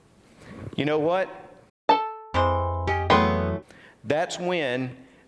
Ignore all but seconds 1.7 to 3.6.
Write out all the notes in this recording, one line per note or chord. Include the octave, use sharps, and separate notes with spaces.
A4 A5
F2 E3 G#3 C4 C5
C#4 G4 D#5
E3 F#3 A3 B3 G#4 B4 G5 C6